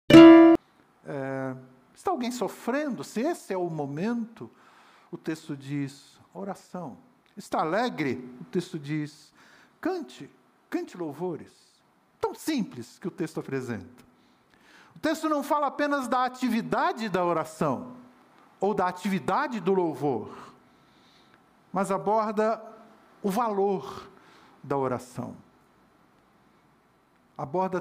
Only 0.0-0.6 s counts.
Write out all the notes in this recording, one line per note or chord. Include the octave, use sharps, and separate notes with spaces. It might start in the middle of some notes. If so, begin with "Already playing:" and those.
E4 D5 F5